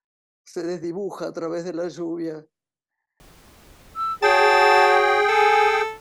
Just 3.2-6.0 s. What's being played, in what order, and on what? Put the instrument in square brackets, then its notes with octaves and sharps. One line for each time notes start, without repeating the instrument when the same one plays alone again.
[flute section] E6
[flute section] F#4 C#5 [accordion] G#4 G5 [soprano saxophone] A5
[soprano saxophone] A4 [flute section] G#5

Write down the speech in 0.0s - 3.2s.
se desdibuja a través de la lluvia.